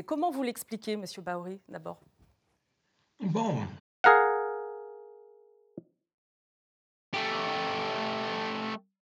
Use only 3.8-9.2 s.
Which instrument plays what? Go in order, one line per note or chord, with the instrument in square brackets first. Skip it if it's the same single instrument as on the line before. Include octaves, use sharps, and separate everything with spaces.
[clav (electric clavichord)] G#4 A#4 F5 F#5
[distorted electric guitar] A3 G4